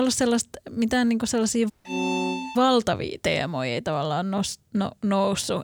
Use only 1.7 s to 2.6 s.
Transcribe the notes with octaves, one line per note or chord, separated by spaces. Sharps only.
F#3 C4 A5